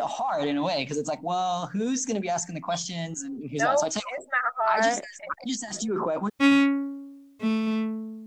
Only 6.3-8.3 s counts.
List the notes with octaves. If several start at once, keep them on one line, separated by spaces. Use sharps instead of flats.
C#4
A3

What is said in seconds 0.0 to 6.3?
hard in a way because it's like, well, who's going to be asking the questions and who's no, not? So I, take, it's not hard. I just, I just asked you a question. We'll